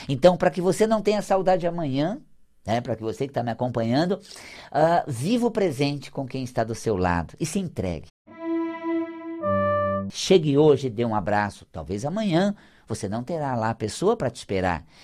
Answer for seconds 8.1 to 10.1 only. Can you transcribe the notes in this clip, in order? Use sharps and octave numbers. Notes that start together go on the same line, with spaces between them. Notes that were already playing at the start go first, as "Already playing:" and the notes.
E4
G2 D5